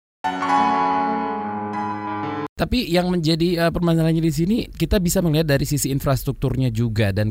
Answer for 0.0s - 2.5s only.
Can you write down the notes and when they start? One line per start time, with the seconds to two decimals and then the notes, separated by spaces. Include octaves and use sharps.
0.24 F#2 F#5 A5
0.41 F#2 C#6
0.49 G#5 B5
0.57 A3
0.74 F#2
0.91 F#2
1.07 A3
1.24 G#3
1.40 G#2
1.57 G#2
1.73 G#2 G#5 B5
1.90 G#2
2.07 G#2
2.23 D3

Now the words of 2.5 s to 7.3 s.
Tapi yang menjadi uh, permasalahannya di sini kita bisa melihat dari sisi infrastrukturnya juga dan